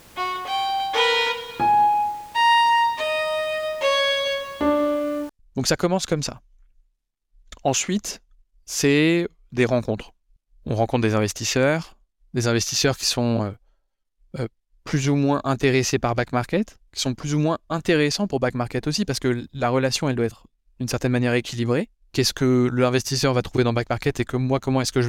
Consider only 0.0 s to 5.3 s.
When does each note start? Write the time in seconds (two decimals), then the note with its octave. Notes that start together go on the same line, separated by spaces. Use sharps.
0.17 F#4
0.47 G5
0.93 A#4 B4
1.60 G#5
2.35 A#5
2.97 D#5
3.81 C#5
4.61 D4